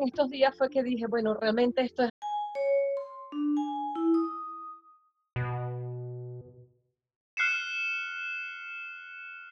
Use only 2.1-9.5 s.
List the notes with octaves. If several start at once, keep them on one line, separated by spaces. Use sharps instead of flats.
G#5
C#5
C6
D4
G#5
E4
D#6
B2
F6 F#6 C7 C#7 E7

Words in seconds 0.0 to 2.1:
en estos días fue que dije, bueno, realmente esto es